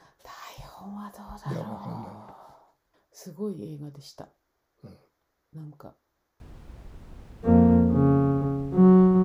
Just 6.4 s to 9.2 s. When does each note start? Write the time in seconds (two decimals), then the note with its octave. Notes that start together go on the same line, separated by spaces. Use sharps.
7.44 F2 A#3
7.91 C#3
8.74 F#3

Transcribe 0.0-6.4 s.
台本はどうだいやわかんろなうすごい映画でした、うん。なんか。